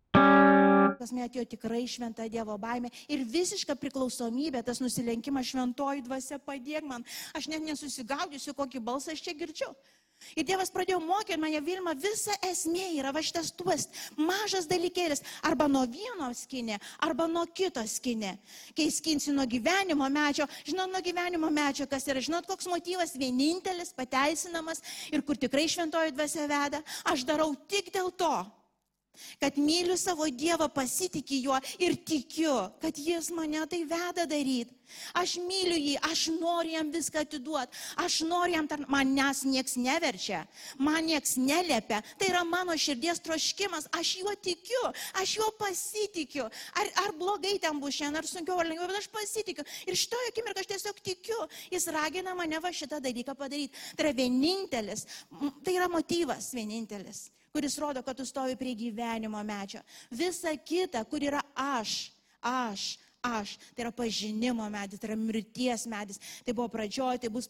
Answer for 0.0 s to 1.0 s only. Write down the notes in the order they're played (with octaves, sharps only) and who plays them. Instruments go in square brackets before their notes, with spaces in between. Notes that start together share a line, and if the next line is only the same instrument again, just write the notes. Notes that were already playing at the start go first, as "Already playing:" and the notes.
[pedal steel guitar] G3 C#4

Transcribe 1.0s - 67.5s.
pas mane atėjo tikrai šventa Dievo baimė ir visiška priklausomybė, tas nusilenkimas šventoji dvasia padėk man. Aš net nesusigaudysiu, kokį balsą aš čia girdžiu. Ir Dievas pradėjo mokyti mane Vilma, visa esmė yra va šitas tuos mažas dalykėlis. Arba nuo vieno skinė, arba nuo kito skinė. Kai skinsi nuo gyvenimo medžio, žinot, nuo gyvenimo medžio, kas yra, žinot, koks motyvas vienintelis, pateisinamas ir kur tikrai šventoji dvasia veda. Aš darau tik dėl to, kad myliu savo Dievą, pasitikiu juo ir tikiu, kad jis mane tai veda daryti. Aš myliu jį, aš noriu jam viską atiduoti, aš noriu jam tarnauti, manęs nieks neverčia, man nieks neliepia, tai yra mano širdies troškimas, aš juo tikiu, aš juo pasitikiu. Ar, ar blogai ten bus šiandien, ar sunkiau, ar lengviau, bet aš pasitikiu. Ir šitoje akimirką aš tiesiog tikiu, jis ragina mane va šitą dalyką padaryti. Tai yra vienintelis, tai yra motyvas vienintelis kuris rodo, kad tu stovi prie gyvenimo mečio. Visa kita, kur yra aš, aš, aš. Tai yra pažinimo medis, tai yra mirties medis. Tai buvo pradžioje, tai bus